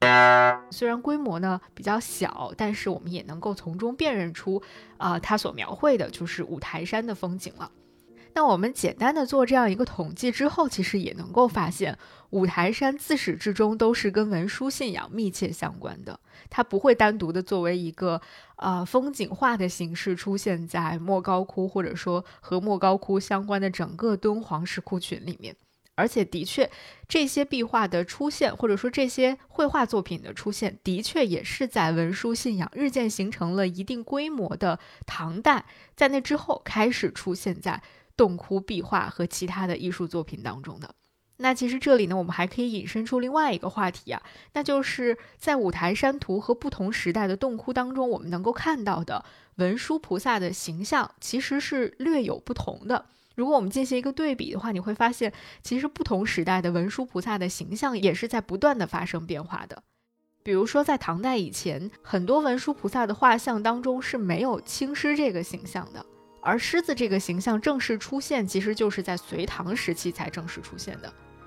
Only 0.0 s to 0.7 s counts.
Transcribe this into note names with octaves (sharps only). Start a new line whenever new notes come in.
B2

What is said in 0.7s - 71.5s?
虽然规模呢比较小，但是我们也能够从中辨认出，啊，它所描绘的就是五台山的风景了。那我们简单的做这样一个统计之后，其实也能够发现，五台山自始至终都是跟文殊信仰密切相关的。它不会单独的作为一个呃风景画的形式出现在莫高窟，或者说和莫高窟相关的整个敦煌石窟群里面。而且，的确，这些壁画的出现，或者说这些绘画作品的出现，的确也是在文殊信仰日渐形成了一定规模的唐代，在那之后开始出现在。洞窟壁画和其他的艺术作品当中的，那其实这里呢，我们还可以引申出另外一个话题啊，那就是在五台山图和不同时代的洞窟当中，我们能够看到的文殊菩萨的形象其实是略有不同的。如果我们进行一个对比的话，你会发现，其实不同时代的文殊菩萨的形象也是在不断的发生变化的。比如说，在唐代以前，很多文殊菩萨的画像当中是没有青狮这个形象的。而狮子这个形象正式出现，其实就是在隋唐时期才正式出现的。